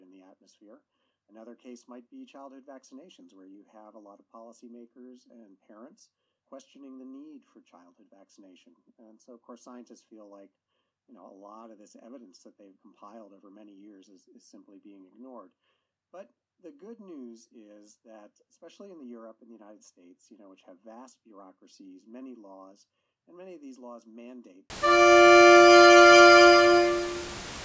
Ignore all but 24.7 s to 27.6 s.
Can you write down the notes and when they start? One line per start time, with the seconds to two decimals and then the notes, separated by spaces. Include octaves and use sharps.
24.84 F4 D5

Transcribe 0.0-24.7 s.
in the atmosphere. Another case might be childhood vaccinations, where you have a lot of policymakers and parents questioning the need for childhood vaccination. And so, of course, scientists feel like you know a lot of this evidence that they've compiled over many years is, is simply being ignored. But the good news is that, especially in the Europe and the United States, you know, which have vast bureaucracies, many laws, and many of these laws mandate